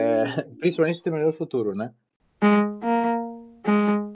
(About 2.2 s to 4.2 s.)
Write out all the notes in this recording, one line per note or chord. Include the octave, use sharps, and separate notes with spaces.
G#3
A#3
G#3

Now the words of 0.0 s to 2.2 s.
É, principalmente Terminador do Futuro, né?